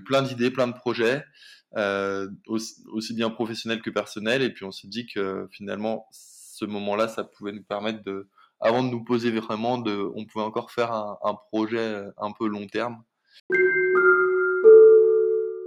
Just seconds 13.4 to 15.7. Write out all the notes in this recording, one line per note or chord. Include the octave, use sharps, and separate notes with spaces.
F#4 G6 C7
F#4 D#6 F6
F#4 A4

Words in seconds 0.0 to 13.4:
plein d'idées, plein de projets, aussi, aussi, bien professionnels que personnels. Et puis on s'est dit que finalement ce moment-là, ça pouvait nous permettre de, avant de nous poser vraiment, de, on pouvait encore faire un, un projet un peu long terme.